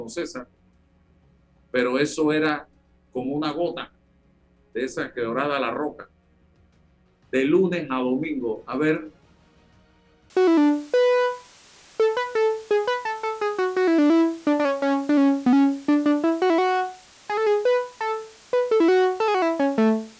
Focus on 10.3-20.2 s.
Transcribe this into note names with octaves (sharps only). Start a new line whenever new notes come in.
F#4
E4
D4
B4
A4
B4
A4
G#4
B4
A4
A4
G#4
F#4
F#4
E4
D4
E4
D4
D4
C#4
C#4
D4
C#4
B3
C#4
D4
D4
E4
F#4
E4
F#4
G#4
A4
G#4
B4
A4
B4
A4
E4
F#4
A4
G#4
F#4
E4
C#4
A3